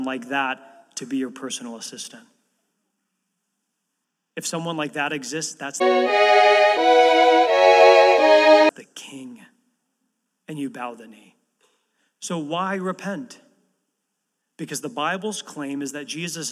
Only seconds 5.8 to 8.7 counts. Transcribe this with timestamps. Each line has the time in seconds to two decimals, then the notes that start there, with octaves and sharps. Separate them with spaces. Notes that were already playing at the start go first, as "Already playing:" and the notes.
Already playing: B3 F#4 C#5
6.10 G#4 D#5 F#5
6.80 E4 B4 F#5
7.50 F#4 A#4 C#5 E5 G#5
8.22 D#4 G#4 D#5 G#5